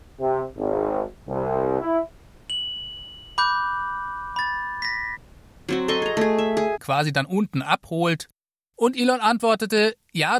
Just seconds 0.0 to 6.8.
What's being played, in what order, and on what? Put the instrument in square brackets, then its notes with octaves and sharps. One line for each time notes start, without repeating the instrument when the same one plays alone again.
[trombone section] C3
G#1
C2
E4
[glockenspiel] F#7
B5 D6 F#6 G6
B5 A6
A#6 B6
[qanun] F#3 C4 F#4
A4 D#5 C6 C#6
G#4 A#5
A3 G#4
E5
G#4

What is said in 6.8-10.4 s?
quasi dann unten abholt. Und Elon antwortete, ja,